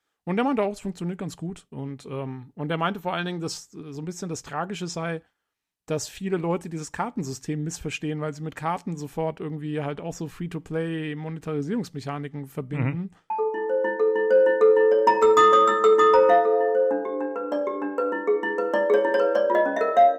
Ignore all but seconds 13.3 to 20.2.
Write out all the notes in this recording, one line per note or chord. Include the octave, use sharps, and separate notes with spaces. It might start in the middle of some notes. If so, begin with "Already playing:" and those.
Already playing: A5
A4
E4
C5
E4
A4
E4
C5
E4
A4
E4
C#5
E4 A#5
A4 E6
E4 D#6
C#5 D#6
E4 E6
A4 E6
E4 D#6
C5 A#5
E4 F5
A4
E4
C5
D4
G4
D4
B4
D4 D5
G4
D4
B4
E4
G#4
E4
B4
E4 D5
G#4 C#5
E4
C#5
B4
C#5 D5
F4
D#5
C#4
A#4 E5
C#5 F5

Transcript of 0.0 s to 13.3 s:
Und der meinte auch, es funktioniert ganz gut. Und, ähm, und der meinte vor allen Dingen, dass äh, so ein bisschen das Tragische sei, dass viele Leute dieses Kartensystem missverstehen, weil sie mit Karten sofort irgendwie halt auch so Free-to-Play-Monetarisierungsmechaniken verbinden.